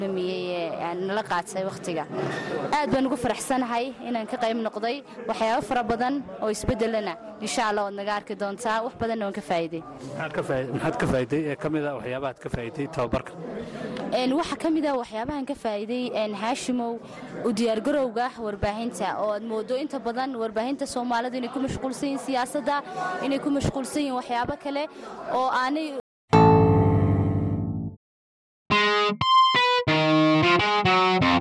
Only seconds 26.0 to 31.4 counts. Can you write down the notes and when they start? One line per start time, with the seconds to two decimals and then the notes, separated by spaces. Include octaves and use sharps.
26.33 A1 D2 G2 A4
28.71 G#3
29.22 C6
29.56 B4
29.88 D#3
30.43 F3
30.59 G#3
30.85 F#3
31.22 F2